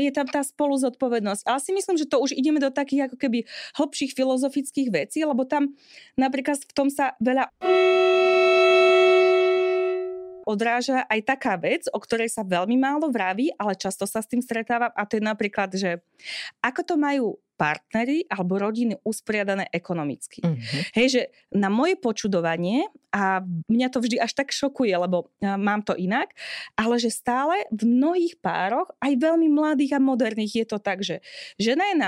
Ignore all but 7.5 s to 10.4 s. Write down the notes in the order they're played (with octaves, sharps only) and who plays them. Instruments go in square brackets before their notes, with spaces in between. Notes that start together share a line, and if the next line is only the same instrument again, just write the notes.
[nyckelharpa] F#4 E5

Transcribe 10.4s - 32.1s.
odráža aj taká vec, o ktorej sa veľmi málo vraví, ale často sa s tým stretávam a to je napríklad, že ako to majú partnery alebo rodiny usporiadané ekonomicky. Mhm. Hej, že na moje počudovanie, a mňa to vždy až tak šokuje, lebo a, mám to inak, ale že stále v mnohých pároch, aj veľmi mladých a moderných, je to tak, že žena je na